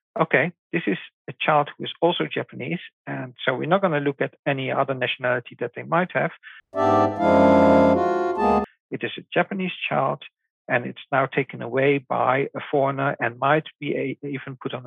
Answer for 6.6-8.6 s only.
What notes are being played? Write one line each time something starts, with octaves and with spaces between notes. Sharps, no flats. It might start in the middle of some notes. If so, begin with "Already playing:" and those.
G#2 B3 D4 G4 D5 E5
F#2 F3 G#3 D4 E4 F5
F4 F#4
D2 G#3 A#3 B3 G#4 A5